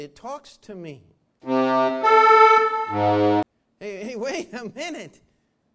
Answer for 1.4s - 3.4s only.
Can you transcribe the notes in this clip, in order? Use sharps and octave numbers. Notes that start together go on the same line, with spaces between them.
C3
A4
G#2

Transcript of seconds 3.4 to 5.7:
Hey, hey, wait a minute.